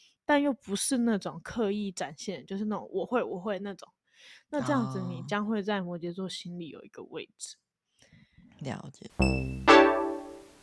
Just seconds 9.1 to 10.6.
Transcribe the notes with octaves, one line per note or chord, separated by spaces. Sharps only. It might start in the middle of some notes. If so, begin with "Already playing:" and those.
C2 E7
D4 E4 G4 A4 C#5 A5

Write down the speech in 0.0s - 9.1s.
但又不是那种刻意展现，就是那种我会我会那种。那这样子你将会在摩羯座心里有一个位置。哦、了解。